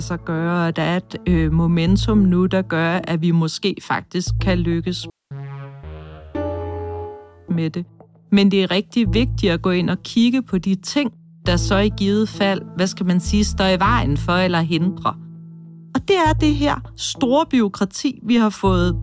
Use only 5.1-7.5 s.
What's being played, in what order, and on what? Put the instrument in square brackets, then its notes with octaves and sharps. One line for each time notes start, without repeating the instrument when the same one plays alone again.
[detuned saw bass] C#3
D#2
[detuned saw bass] F2 [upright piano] D4 [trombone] G#4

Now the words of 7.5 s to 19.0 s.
med det. Men det er rigtig vigtigt at gå ind og kigge på de ting, der så i givet fald, hvad skal man sige, står i vejen for eller hindrer. Og det er det her store byråkrati, vi har fået